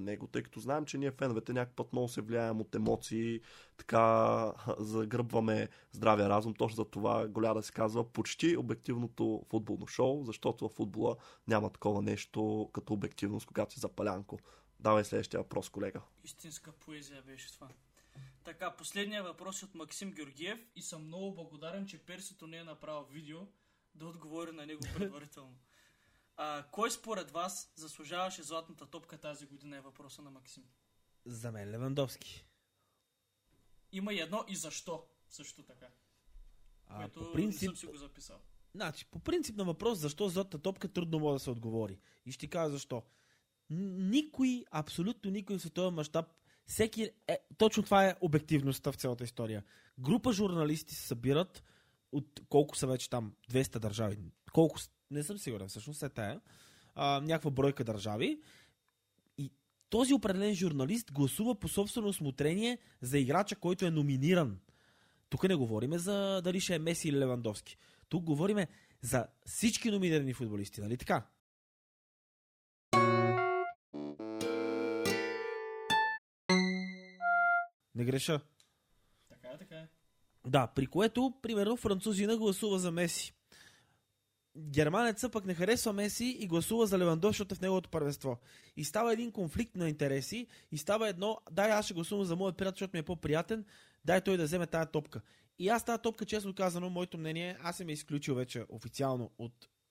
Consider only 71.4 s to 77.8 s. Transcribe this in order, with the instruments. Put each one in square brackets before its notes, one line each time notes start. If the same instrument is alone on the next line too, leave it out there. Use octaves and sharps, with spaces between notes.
[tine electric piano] A#2 C#5 [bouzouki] F#4
[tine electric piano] F5
[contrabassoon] D2
A2
[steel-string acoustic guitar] C4 [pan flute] A#4
[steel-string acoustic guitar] G4 A4 B4
[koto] A5
[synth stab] F#3 B6 C7
[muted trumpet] F5